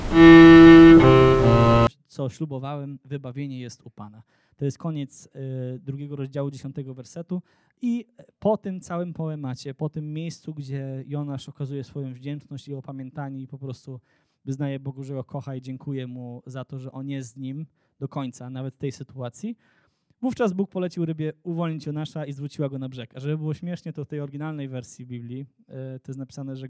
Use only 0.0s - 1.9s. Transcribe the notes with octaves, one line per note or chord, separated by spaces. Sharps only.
E3
C3
A#2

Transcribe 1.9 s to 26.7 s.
co ślubowałem. Wybawienie jest u Pana. To jest koniec y, drugiego rozdziału, dziesiątego wersetu. I po tym całym poemacie, po tym miejscu, gdzie Jonasz okazuje swoją wdzięczność i opamiętanie i po prostu wyznaje Bogu, że go kocha i dziękuję mu za to, że on jest z nim do końca, nawet tej sytuacji. Wówczas Bóg polecił rybie uwolnić Jonasza i zwróciła go na brzeg. A żeby było śmiesznie, to w tej oryginalnej wersji Biblii e, to jest napisane, że